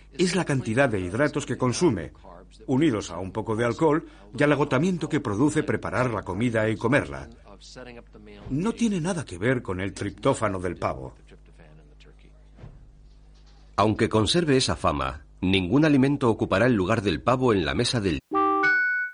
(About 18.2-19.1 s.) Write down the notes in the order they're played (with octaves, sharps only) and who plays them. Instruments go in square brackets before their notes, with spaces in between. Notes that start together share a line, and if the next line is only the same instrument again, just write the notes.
[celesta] D#4 G4 G5 D6
F#6 C#7